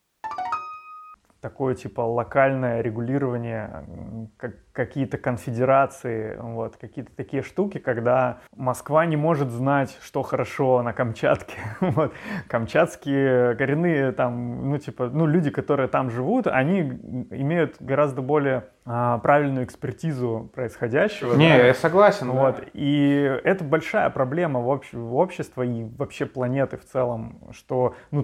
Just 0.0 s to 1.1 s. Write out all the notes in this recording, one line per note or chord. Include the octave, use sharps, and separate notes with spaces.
A5
D6
F#5
A#5
D#6